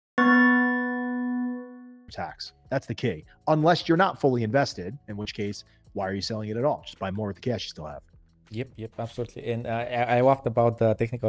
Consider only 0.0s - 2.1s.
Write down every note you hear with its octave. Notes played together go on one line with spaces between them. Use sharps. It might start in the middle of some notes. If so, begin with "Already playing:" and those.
B3 B4 C#6 A6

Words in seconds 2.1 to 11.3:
tax. That's the key. Unless you're not fully invested, in which case, why are you selling it at all? Just buy more with the cash you still have. Yep, yep, absolutely. And uh, I, I laughed about the technical